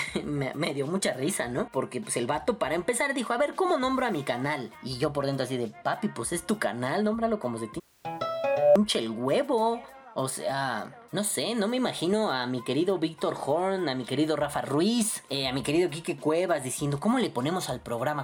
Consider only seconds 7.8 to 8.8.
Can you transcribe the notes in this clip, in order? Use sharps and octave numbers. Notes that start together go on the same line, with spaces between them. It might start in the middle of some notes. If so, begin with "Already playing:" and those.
E3
E5
C#4
D3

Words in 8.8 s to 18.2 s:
hinche el huevo. O sea, no sé, no me imagino a mi querido Víctor Horn, a mi querido Rafa Ruiz, eh, a mi querido Quique Cuevas diciendo, ¿cómo le ponemos al programa?